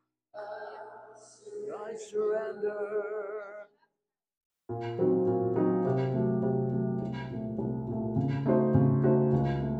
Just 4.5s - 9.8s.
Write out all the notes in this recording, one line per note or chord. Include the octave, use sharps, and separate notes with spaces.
A#2
F#3 C4 D#4 F#4
A#2
F#3 C4 D#4 F#4
C3
F#3 A3
C3
F#3 A3
C2
A#2 A3
C2
A#2 A3
C#3
A3 D#4 F#4 C5
C#3
A3 D#4 F#4 C5
C#2
A3